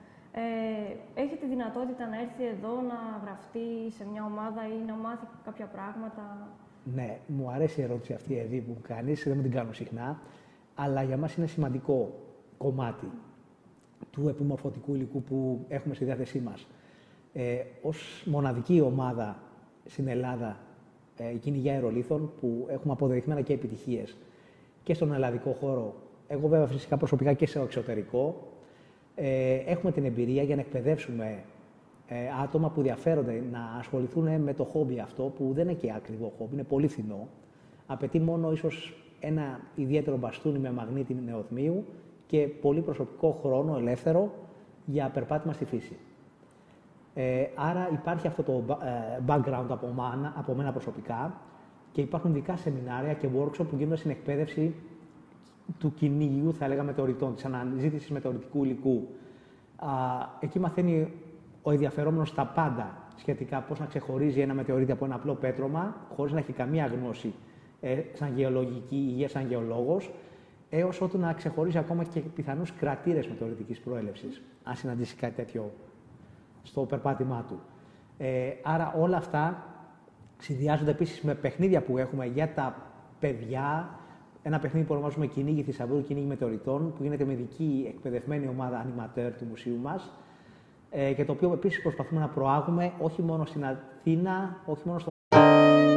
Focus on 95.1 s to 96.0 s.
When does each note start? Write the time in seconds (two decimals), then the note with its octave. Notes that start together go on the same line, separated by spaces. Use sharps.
95.32 D3 C4 A#4 D#5